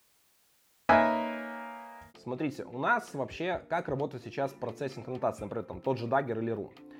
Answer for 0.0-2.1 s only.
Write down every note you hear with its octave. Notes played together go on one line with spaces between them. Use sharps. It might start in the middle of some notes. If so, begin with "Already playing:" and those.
A#3 C#4 D#4 B4 E5 G#5